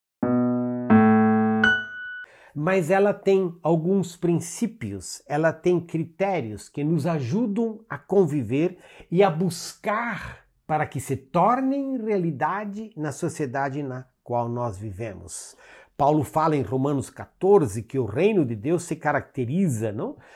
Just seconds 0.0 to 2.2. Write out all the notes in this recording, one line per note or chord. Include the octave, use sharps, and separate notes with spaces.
B2
A2
F#6